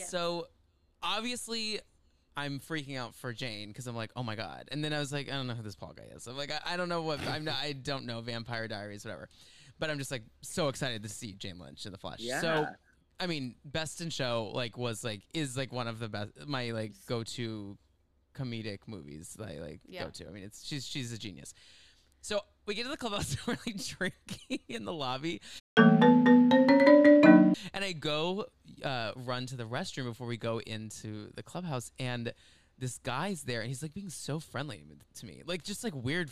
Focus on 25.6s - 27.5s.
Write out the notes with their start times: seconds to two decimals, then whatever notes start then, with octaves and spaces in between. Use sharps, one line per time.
25.77 E3 G3 A3 A#3 A4
26.02 B3 B4
26.26 B3 B4
26.51 C4 C5
26.69 C#4 C#5
26.80 C#5
26.87 D4 D5
27.05 D4 D5
27.23 D#3 F#3 A#3 D4 D#4 D#5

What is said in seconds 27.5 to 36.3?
and I go uh, run to the restroom before we go into the clubhouse, and this guy's there, and he's like being so friendly to me, like just like weird